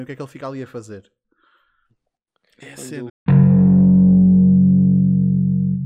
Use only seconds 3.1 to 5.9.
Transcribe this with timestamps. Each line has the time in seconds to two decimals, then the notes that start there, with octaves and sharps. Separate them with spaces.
3.28 F#1 C#3 F#3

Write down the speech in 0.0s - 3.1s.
o que é que ele fica ali a fazer? É a cena.